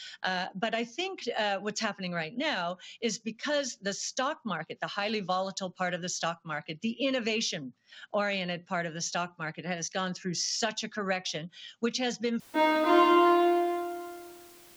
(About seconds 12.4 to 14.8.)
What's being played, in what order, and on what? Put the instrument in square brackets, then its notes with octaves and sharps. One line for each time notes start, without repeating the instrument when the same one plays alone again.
[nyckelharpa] D#4
F4